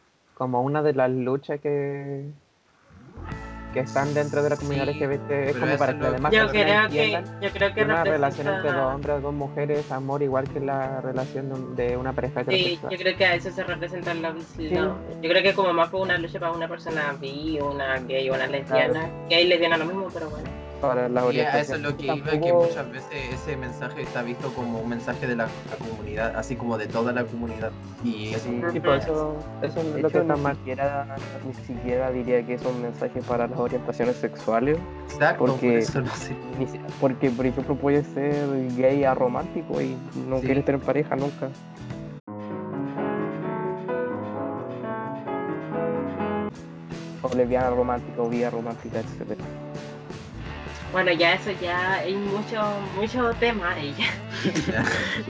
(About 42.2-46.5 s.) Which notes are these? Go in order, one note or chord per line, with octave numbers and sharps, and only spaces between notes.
G#2
D#3 F#3
C#3
E3 G#3 C#4 F#4
D#3
F#3 A3
F#3
B3 E4 B4
G#2
E3 G#3 C#4 E4
B2
A3 E4
C#3
F#3 C#4 E4 G#4
D#3
G#3 B3 E4
F#2
E3 G#3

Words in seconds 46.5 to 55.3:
o lesbiana romántica o vía romántica, etc. Bueno, ya eso ya hay mucho, mucho tema ya.